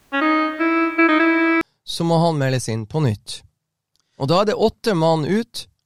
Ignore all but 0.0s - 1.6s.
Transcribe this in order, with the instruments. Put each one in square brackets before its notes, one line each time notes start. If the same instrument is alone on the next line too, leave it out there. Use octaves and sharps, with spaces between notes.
[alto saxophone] C#4
D#4
E4
E4
D#4
E4